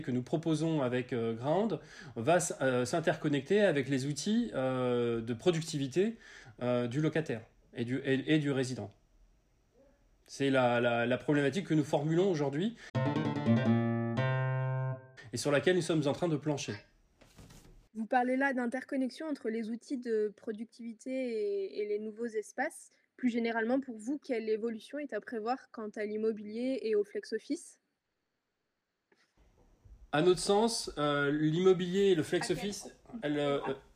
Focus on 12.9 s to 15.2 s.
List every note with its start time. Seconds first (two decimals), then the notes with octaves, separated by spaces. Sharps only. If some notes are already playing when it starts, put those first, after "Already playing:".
12.95 C3
13.05 D3
13.16 D#3
13.25 D3
13.36 D3
13.46 A#2
13.56 C3
13.65 A#2
14.17 C3